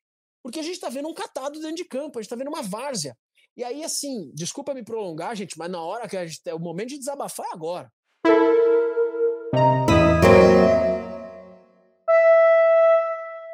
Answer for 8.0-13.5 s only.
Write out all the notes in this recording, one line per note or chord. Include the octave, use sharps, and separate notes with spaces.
E4 A4 A#4
C3 D#5 A#5
E2 E4 D#5 D#6 B6
F#3 A#3 C4
E5
E5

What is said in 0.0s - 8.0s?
Porque a gente está vendo um catado dentro de campo, a gente está vendo uma várzea. E aí, assim, desculpa me prolongar, gente, mas na hora que a gente, é o momento de desabafar é agora.